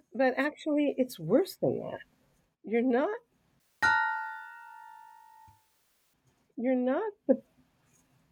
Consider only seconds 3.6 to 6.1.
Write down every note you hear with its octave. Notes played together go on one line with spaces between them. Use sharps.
A5 A#5 F6 F#6 A#6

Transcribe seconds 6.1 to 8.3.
You're not the